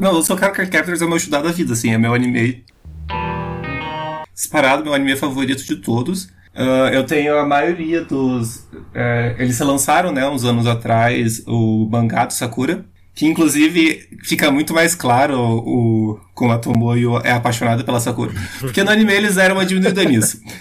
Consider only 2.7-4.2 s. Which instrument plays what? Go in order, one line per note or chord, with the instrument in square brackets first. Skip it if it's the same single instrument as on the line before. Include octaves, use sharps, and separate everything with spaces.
[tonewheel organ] D#2
[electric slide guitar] A#2 G3 [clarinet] E3 [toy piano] A5 B5
[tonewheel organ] C3 C#4 [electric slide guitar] D#4
[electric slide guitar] D#3 [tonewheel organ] G5 C#6 [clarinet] A#5